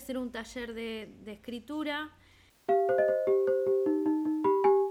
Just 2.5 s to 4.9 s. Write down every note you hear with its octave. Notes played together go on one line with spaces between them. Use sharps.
G4 F5
C5
D#5
C5
G4
C5
G4
D#4
D#4
D#4
G4 B5
G4 G#5